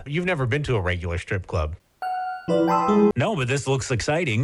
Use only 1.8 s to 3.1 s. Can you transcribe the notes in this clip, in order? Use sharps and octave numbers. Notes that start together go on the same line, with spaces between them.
F#5 F6
F3 E4 B4 D5
G5 A5 B5 C6 D#6 E6
G3 G#3 E4 G#4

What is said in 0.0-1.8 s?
You've never been to a regular strip club.